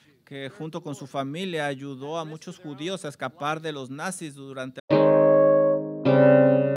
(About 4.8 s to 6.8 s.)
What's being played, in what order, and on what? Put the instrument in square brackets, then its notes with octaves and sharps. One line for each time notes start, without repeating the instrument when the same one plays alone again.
[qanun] D#3 G#3 C4 [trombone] C#5
[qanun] C#3 G3 D6 [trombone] C4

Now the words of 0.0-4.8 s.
que junto con su familia ayudó a muchos judíos a escapar de los nazis durante